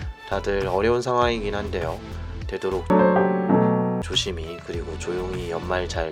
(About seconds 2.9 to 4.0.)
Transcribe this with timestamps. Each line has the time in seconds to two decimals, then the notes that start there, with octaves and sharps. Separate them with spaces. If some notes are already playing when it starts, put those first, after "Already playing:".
Already playing: F#3 A3 D4 C#5
2.99 C5
3.16 G4
3.49 B2 F#3 A3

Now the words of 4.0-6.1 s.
조심히 그리고 조용히 연말 잘